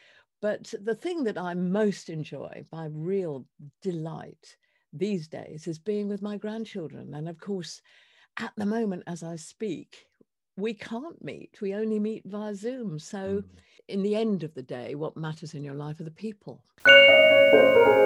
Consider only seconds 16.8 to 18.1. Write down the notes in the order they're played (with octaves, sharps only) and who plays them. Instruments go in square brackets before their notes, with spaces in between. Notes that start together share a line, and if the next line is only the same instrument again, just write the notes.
[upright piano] C#5 [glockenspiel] F#6 C#7 F7
[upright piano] D#5
C#5
C5
A#4
G#4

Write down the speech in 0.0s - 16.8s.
but the thing that I most enjoy by real delight these days is being with my grandchildren. And of course, at the moment, as I speak, we can't meet. We only meet via Zoom. So, mm. in the end of the day, what matters in your life are the people.